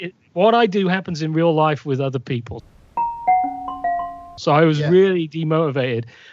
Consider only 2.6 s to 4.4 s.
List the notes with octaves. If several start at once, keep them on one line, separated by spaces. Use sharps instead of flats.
A#5
F#5
C#4
C6
F5
C6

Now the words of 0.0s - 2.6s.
it, what I do happens in real life with other people.